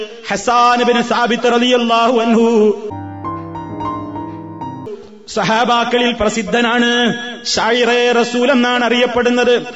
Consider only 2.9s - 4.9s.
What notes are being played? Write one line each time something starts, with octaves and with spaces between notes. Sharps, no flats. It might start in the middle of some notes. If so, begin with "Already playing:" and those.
Already playing: G2 E3 G5 A#5
E3 C6
A#5
G#2
A#5
C6
E3 A#5
C3 A#5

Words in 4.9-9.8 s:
സഹാബാക്കളിൽ പ്രസിദ്ധനാണ്. ഷായിറെ റസൂൽ എന്നാണ് അറിയപ്പെടുന്നത്.